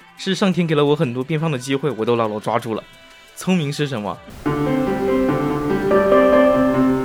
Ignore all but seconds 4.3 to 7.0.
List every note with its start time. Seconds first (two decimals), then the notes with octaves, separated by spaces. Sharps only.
4.46 D3
4.66 C4
4.87 G3
5.08 C4
5.28 D3
5.50 D3
5.70 G3
5.91 G3 D5
6.11 C4 D5
6.32 C4 D5
6.54 C3
6.74 C3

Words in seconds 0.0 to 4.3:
是上天给了我很多变胖的机会，我都牢牢抓住了。聪明是什么？